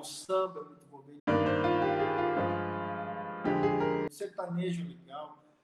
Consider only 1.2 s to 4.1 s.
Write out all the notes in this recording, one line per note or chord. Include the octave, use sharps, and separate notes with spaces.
G2 D#3 A#3 D5
C5
F4
G4
G#4
F4
G2 F3 G#3
F2 D3 G#3 G4
G#4
A#4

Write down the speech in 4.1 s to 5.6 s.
o sertanejo é legal.